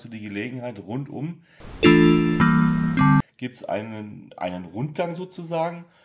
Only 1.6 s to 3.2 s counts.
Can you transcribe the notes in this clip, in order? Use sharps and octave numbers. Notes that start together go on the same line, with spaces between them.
E3 A3 D4 F4 A4
E3 G3 A#3
D3 G3 C4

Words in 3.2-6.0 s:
gibt's einen, einen Rundgang sozusagen.